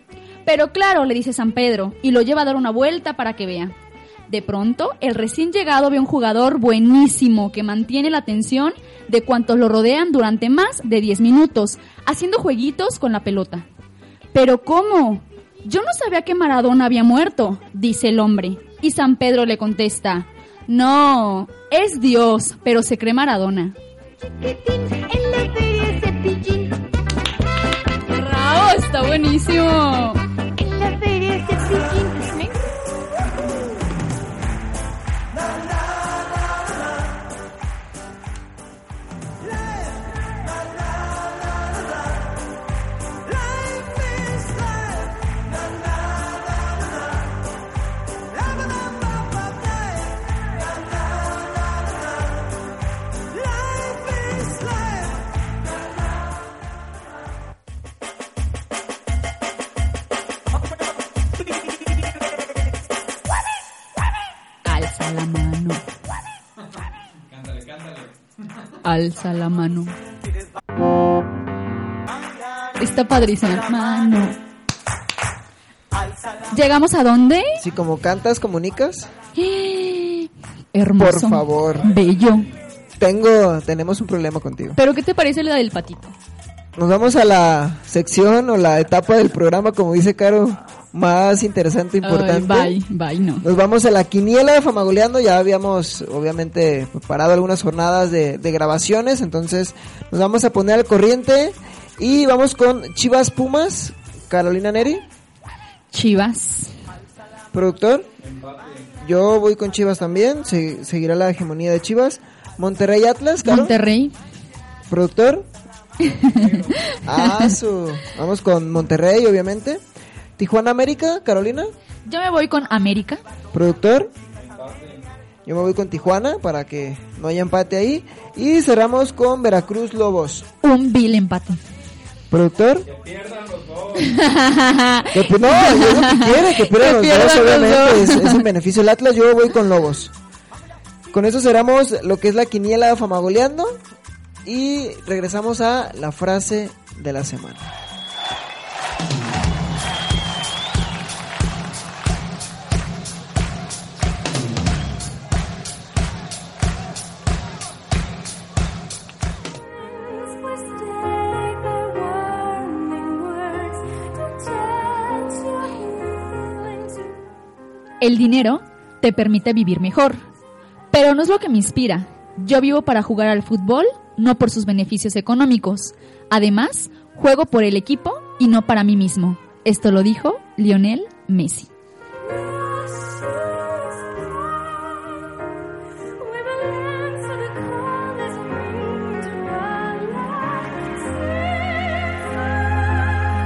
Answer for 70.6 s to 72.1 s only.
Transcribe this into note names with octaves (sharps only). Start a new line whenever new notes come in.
G2
A#2 F3 C4 F4
F2
A#2
G2
F2
G2
A#2